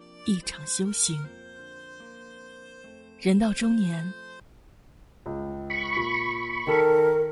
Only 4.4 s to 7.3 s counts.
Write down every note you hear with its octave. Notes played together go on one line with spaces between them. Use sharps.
C#2
B5 C#6
A#2
D#3 A4 A#4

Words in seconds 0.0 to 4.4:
一场修行。人到中年，